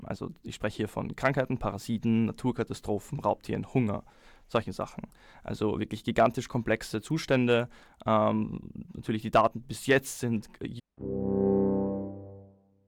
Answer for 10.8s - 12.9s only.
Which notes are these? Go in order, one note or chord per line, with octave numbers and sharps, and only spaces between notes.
C2 G2